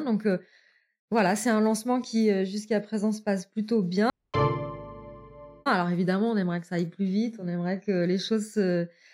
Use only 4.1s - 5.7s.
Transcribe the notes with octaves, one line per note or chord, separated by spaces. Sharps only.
G#1 A#2 C#3 A4 D5 C6